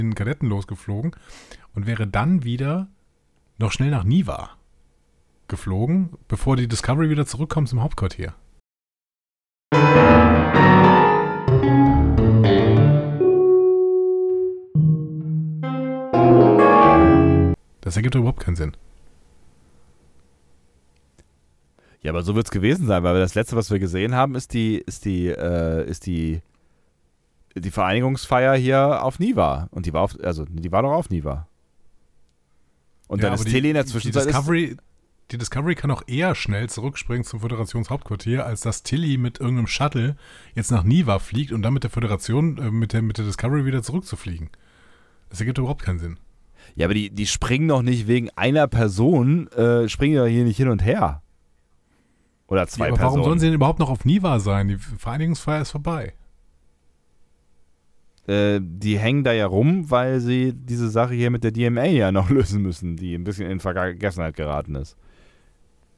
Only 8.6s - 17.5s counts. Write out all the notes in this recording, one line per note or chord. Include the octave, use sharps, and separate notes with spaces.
D3 D#3 A4 B4
G#1 E2 A#3 B4 D5 D#7
D#3
G#1 D3 F#3 B3 A#5 A#6
G#4 A#4 A5 B5 A6
C3
C#4
D1
A2
G2
A2
D3
F#4
D#3
C4
B2 E3 C4 F4
G#3 D#4
A#3 C#5 D5 G#5
D#2 E4 G5 D6
F2 C#3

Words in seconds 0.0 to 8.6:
den Kadetten losgeflogen und wäre dann wieder noch schnell nach Niva geflogen, bevor die Discovery wieder zurückkommt zum Hauptquartier.